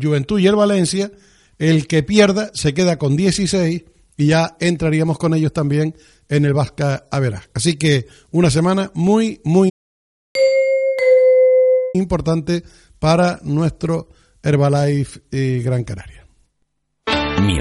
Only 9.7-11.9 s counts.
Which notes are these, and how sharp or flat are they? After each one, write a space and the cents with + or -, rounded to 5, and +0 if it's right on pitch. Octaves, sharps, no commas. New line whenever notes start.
C5 +35
C5 -35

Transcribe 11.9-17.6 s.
importante para nuestro Herbalife eh, Gran Canaria. Mi